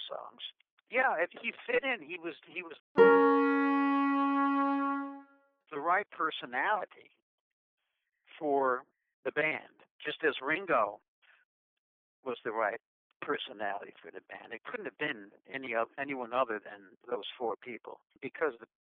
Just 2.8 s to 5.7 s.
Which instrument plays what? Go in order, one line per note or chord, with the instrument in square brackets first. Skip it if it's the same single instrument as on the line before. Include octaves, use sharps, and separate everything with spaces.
[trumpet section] C#4 [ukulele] A#4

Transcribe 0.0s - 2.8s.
songs. Yeah, if he fit in, he was he was